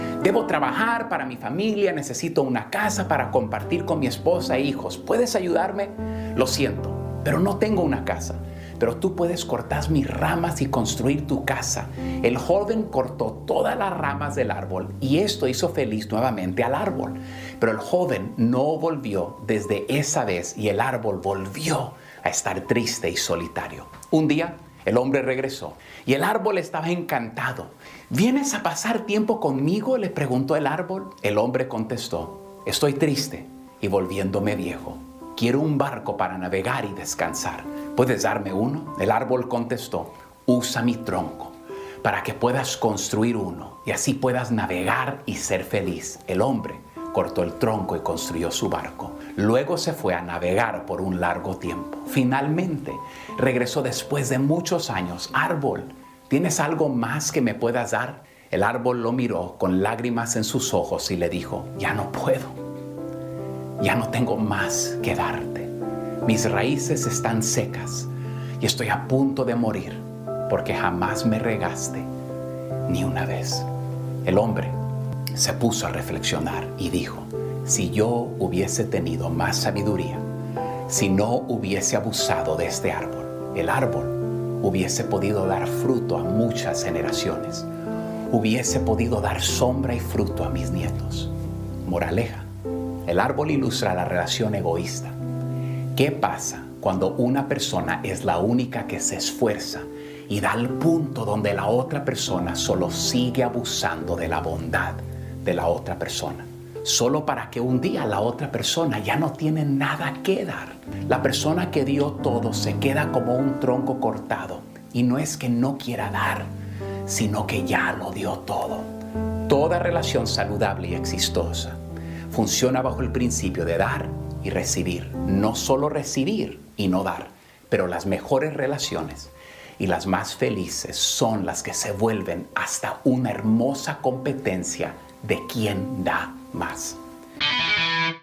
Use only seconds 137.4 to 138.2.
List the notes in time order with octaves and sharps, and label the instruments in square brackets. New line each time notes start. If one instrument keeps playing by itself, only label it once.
[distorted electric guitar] D3
B3
E3
G#3
E3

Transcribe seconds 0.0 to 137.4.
Debo trabajar para mi familia, necesito una casa para compartir con mi esposa e hijos. ¿Puedes ayudarme? Lo siento, pero no tengo una casa. Pero tú puedes cortar mis ramas y construir tu casa. El joven cortó todas las ramas del árbol y esto hizo feliz nuevamente al árbol. Pero el joven no volvió desde esa vez y el árbol volvió a estar triste y solitario. Un día el hombre regresó y el árbol estaba encantado. ¿Vienes a pasar tiempo conmigo? le preguntó el árbol. El hombre contestó, estoy triste y volviéndome viejo. Quiero un barco para navegar y descansar. ¿Puedes darme uno? El árbol contestó, usa mi tronco para que puedas construir uno y así puedas navegar y ser feliz. El hombre cortó el tronco y construyó su barco. Luego se fue a navegar por un largo tiempo. Finalmente regresó después de muchos años. Árbol, ¿tienes algo más que me puedas dar? El árbol lo miró con lágrimas en sus ojos y le dijo, ya no puedo. Ya no tengo más que darte. Mis raíces están secas y estoy a punto de morir porque jamás me regaste ni una vez. El hombre se puso a reflexionar y dijo, si yo hubiese tenido más sabiduría, si no hubiese abusado de este árbol, el árbol hubiese podido dar fruto a muchas generaciones, hubiese podido dar sombra y fruto a mis nietos. Moraleja, el árbol ilustra la relación egoísta. ¿Qué pasa cuando una persona es la única que se esfuerza y da al punto donde la otra persona solo sigue abusando de la bondad de la otra persona? Solo para que un día la otra persona ya no tiene nada que dar. La persona que dio todo se queda como un tronco cortado. Y no es que no quiera dar, sino que ya lo dio todo. Toda relación saludable y exitosa funciona bajo el principio de dar y recibir. No solo recibir y no dar, pero las mejores relaciones y las más felices son las que se vuelven hasta una hermosa competencia de quién da más.